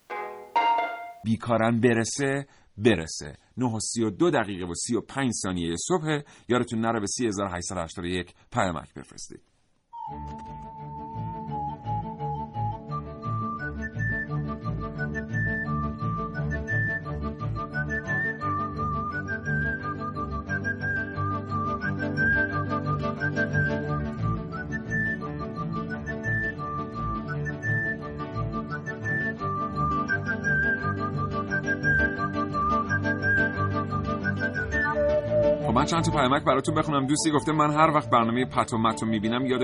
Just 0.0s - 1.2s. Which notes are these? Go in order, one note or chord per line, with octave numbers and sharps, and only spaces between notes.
B2 G#3
D3 F5 A#5
F5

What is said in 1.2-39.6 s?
بیکارن برسه برسه. 9 و 32 دقیقه و 35 ثانیه صبح. یارتون نره به 3881 پیامک بفرستید. من چند تا پیامک براتون بخونم. دوستی گفته من هر وقت برنامه پت و مت می‌بینم یاد